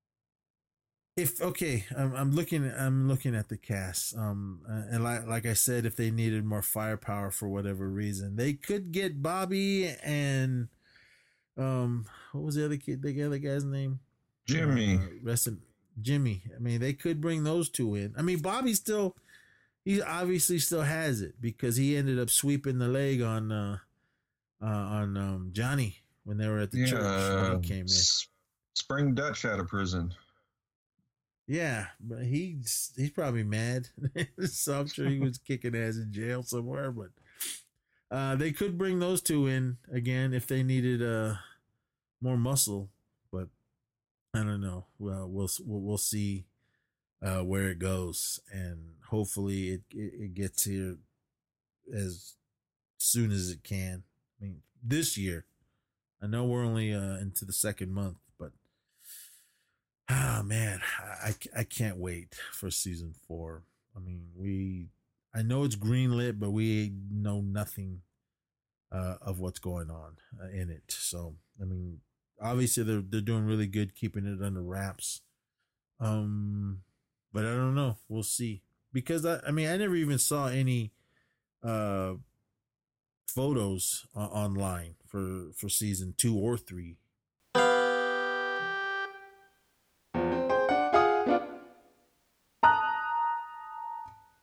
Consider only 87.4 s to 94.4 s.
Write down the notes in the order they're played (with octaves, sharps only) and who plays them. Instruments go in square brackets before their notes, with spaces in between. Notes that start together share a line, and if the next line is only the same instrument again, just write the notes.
[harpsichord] B3 F5 [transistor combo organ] G4
[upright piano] E2 F3
C4
G#4 C5 G5
D4 F#5
F4 G#4 F5 F#5 D#6
B3 D4 F4
A5 A#5 D#6 F#6